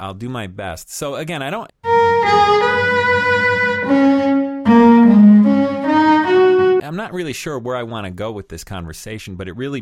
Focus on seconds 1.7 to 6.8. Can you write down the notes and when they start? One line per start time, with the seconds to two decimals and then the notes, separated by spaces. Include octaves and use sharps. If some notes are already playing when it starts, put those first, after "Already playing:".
1.86 A#4
2.26 G#4
2.66 B4
3.86 C#4
4.67 A#3
5.07 G#3
5.47 C#4
5.87 D#4
6.27 F#4